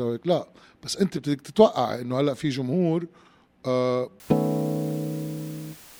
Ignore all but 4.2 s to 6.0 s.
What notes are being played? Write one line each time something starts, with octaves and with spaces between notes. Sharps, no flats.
D#3 A3 B3 C#4